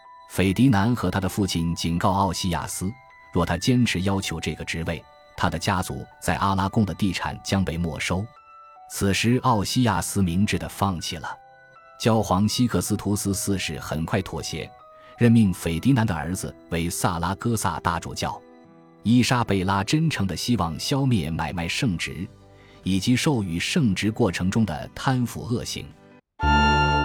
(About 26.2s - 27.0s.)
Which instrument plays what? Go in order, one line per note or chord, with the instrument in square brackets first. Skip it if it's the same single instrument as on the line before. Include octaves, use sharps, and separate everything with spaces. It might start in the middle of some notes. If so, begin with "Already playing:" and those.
[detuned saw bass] D2 [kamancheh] A5 F6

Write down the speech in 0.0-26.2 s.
斐迪南和他的父亲警告奥西亚斯，若他坚持要求这个职位，他的家族在阿拉贡的地产将被没收。此时，奥西亚斯明智地放弃了。教皇西克斯图斯四世很快妥协，任命斐迪南的儿子为萨拉戈萨大主教。伊莎贝拉真诚地希望消灭买卖圣职，以及授予圣职过程中的贪腐恶行。